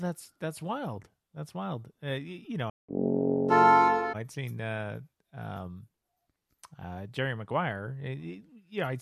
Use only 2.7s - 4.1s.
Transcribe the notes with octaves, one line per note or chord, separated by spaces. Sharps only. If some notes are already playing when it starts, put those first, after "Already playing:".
F#1
F4 A4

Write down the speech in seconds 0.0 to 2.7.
that's that's wild. That's wild. Uh, y- you know,